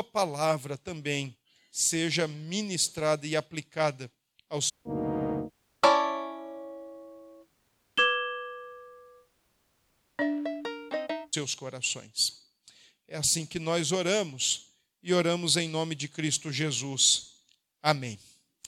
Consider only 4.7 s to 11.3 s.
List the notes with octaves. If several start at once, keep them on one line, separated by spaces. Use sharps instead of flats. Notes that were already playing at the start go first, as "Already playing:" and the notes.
F#1 D2 B2 A#3 D#4
C#4 E4 C#5 D5 A5
B4 D6 G#6 E7 G7
D4 D5 E5
E5
A#4
C4 D#4 D#5
D#4 E5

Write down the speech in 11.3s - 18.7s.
seus corações. É assim que nós oramos e oramos em nome de Cristo Jesus. Amém.